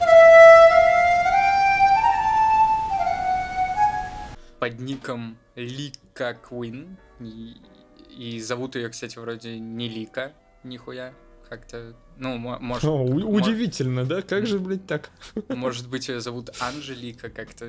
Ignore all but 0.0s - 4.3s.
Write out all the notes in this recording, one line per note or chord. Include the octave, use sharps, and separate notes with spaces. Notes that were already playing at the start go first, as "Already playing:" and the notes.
F5
E5
F5
F#5
G5
A5
A#5
A5
G5
F5
F#5
G#5